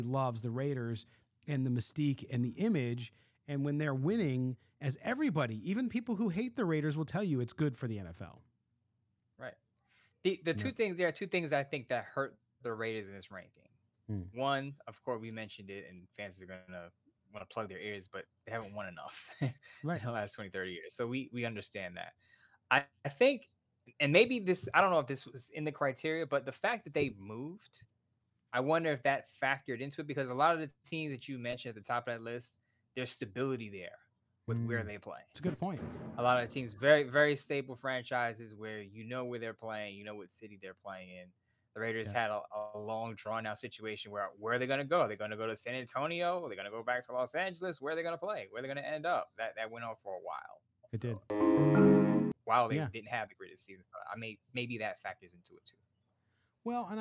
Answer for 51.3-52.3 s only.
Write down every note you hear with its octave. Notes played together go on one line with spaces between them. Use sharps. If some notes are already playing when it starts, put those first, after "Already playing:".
Already playing: G#2
C#4 E4
D3
G3 C4 E4 G#4
F#3
A#3 D#4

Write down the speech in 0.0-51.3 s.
loves the Raiders and the mystique and the image. And when they're winning, as everybody, even people who hate the Raiders will tell you it's good for the NFL. Right. The the two things there are two things I think that hurt the Raiders in this ranking. Hmm. One, of course, we mentioned it, and fans are gonna want to plug their ears, but they haven't won enough right. in the last 20, 30 years. So we we understand that. I, I think, and maybe this, I don't know if this was in the criteria, but the fact that they moved, I wonder if that factored into it because a lot of the teams that you mentioned at the top of that list, there's stability there with mm. where they play. It's a good point. A lot of teams, very, very stable franchises where you know where they're playing, you know what city they're playing in. The Raiders yeah. had a, a, long, drawn out situation where where are they going to go? Are they going to go to San Antonio? Are they going to go back to Los Angeles? Where are they going to play? Where are they going to end up? That that went on for a while. It so, did.